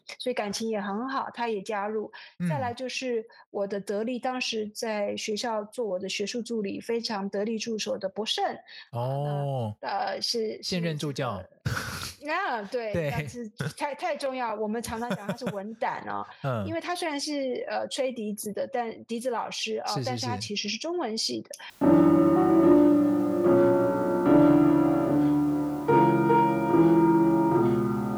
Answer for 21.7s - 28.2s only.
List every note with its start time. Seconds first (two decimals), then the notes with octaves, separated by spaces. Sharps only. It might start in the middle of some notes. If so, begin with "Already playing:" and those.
21.81 G1 F#2 E3 D4
22.36 F#4
22.50 E4
22.63 A#1 A#2 D4
23.44 B1 A#2 C#4
24.25 D2 C#3 E3 D4
25.07 D2 D3
25.88 C#2 C#3 E3 A#4
26.29 A#4
26.70 C#2 C#3 E3
27.51 C#2 B2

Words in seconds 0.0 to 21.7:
所以感情也很好，他也加入。嗯、再来就是我的得力，当时在学校做我的学术助理，非常得力助手的博胜。哦，呃，呃是现任助教。啊，对，对但是 太太重要。我们常常讲他是文胆哦， 嗯，因为他虽然是呃吹笛子的，但笛子老师啊，哦、是是是但是他其实是中文系的，